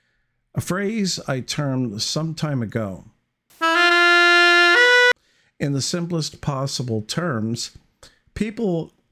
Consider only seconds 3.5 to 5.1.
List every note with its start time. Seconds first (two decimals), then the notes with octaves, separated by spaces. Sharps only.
3.62 E4
3.75 F4
3.90 F4
4.75 B4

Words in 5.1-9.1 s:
In the simplest possible terms, people